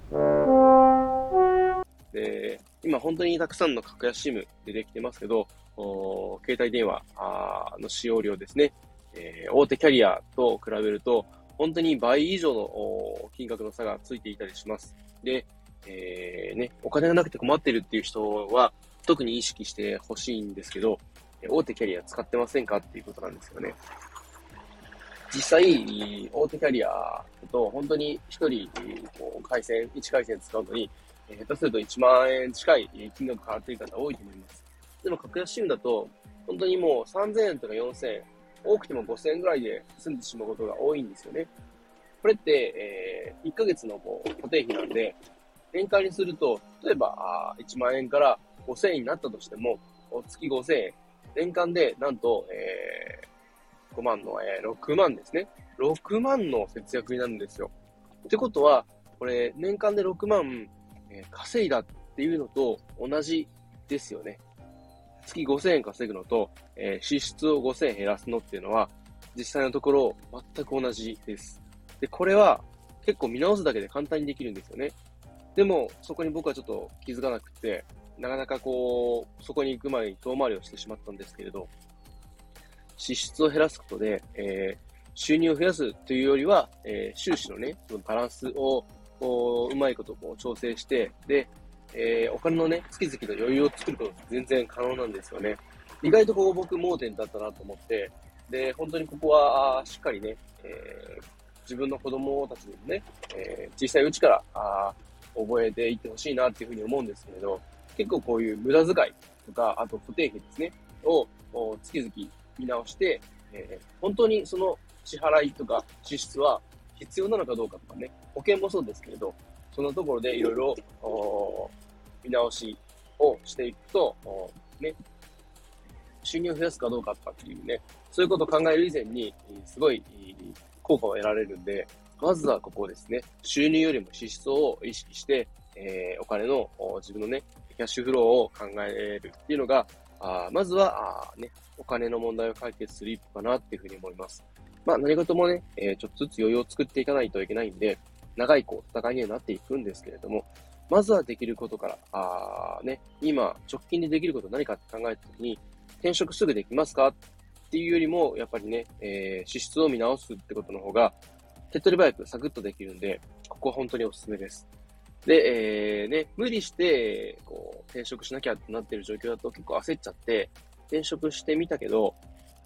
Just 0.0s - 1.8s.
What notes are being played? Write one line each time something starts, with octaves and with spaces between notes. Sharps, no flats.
D2
C4
F#4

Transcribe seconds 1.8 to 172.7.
で、今本当にたくさんの格安 SIM でできてますけど、携帯電話の使用量ですね、えー、大手キャリアと比べると、本当に倍以上の金額の差がついていたりします。で、えー、ね、お金がなくて困ってるっていう人は、特に意識してほしいんですけど、大手キャリア使ってませんかっていうことなんですよね。実際、大手キャリアと、本当に一人、こう、回線、1回線使うのに、え下手すると1万円近い金額払っている方多いと思います。でも格安シムだと、本当にもう3000円とか4000円、多くても5000円ぐらいで済んでしまうことが多いんですよね。これって、えー、1ヶ月のこう固定費なんで、年間にすると、例えば1万円から5000円になったとしても、月5000円、年間でなんと、えー、5万の、えー、6万ですね。6万の節約になるんですよ。ってことは、これ、年間で6万、え、稼いだっていうのと同じですよね。月5000円稼ぐのと、えー、支出を5000円減らすのっていうのは、実際のところ全く同じです。で、これは結構見直すだけで簡単にできるんですよね。でも、そこに僕はちょっと気づかなくて、なかなかこう、そこに行く前に遠回りをしてしまったんですけれど、支出を減らすことで、えー、収入を増やすというよりは、えー、収支のね、そのバランスを、こうまいことこう調整して、で、えー、お金のね、月々の余裕を作ることって全然可能なんですよね。意外とここ僕盲点だったなと思って、で、本当にここは、しっかりね、えー、自分の子供たちにもね、えー、小さいうちから、あ覚えていってほしいなっていうふうに思うんですけれど、結構こういう無駄遣いとか、あと固定費ですね、を月々見直して、えー、本当にその支払いとか支出は必要なのかどうかとかね、保険もそうですけれど、そのところでいろいろ見直しをしていくと、ね、収入を増やすかどうかとかっていうね、そういうことを考える以前に、すごい効果を得られるんで、まずはここですね、収入よりも支出を意識して、えー、お金の自分のね、キャッシュフローを考えるっていうのが、あまずはあね、お金の問題を解決する一歩かなっていうふうに思います。まあ何事もね、えー、ちょっとずつ余裕を作っていかないといけないんで、長いこう戦いにはなっていくんですけれども、まずはできることから、あーね、今、直近でできること何かって考えたときに、転職すぐできますか？っていうよりも、やっぱりね、えー、支出を見直すってことの方が、手っ取り早くサクッとできるんで、ここは本当におすすめです。で、えー、ね、無理して、こう、転職しなきゃってなってる状況だと結構焦っちゃって、転職してみたけど、